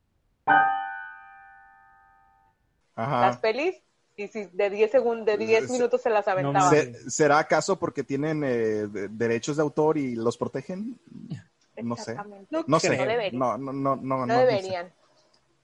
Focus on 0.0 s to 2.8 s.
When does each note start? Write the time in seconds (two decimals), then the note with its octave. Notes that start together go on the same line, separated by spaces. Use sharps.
0.47 G5 A5 D#6 F#6 G6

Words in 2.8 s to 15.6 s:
Ajá. las pelis. Y si de 10 segundos, de 10 Se- minutos se las aventaba. mames. ¿Se- ¿Será acaso porque tienen eh, de- derechos de autor y los protegen? No sé. No No sé. No deberían. No, no, no, sé. deberían.